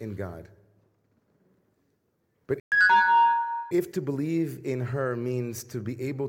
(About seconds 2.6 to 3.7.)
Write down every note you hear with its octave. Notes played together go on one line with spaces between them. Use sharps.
G#6
F#6
A#5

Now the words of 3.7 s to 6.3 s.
if to believe in her means to be able